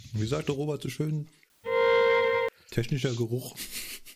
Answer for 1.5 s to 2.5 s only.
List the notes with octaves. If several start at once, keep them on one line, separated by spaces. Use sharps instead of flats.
A#4 C5